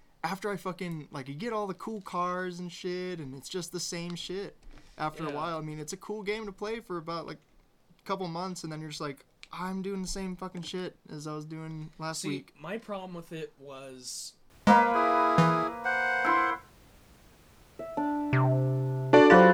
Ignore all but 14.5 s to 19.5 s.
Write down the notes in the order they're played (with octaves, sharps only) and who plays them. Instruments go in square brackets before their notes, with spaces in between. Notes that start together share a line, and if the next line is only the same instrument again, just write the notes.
[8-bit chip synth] G#3 [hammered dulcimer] A#3 B4 F5
[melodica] E4 G#4
[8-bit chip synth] E3
[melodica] C5 F#5
[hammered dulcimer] E4 C6
[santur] E5
D4
[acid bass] C3
[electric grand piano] D4 F#4 D5 [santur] A4 F#5
[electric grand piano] F#3 F#6 A6 [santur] F4 B4 C5 [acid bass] G4